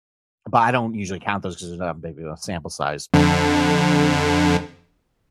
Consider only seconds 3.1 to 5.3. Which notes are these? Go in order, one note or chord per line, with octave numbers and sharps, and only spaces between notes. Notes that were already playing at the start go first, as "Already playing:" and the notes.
F2 D3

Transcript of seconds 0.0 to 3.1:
but I don't usually count those because there's not a big a sample size.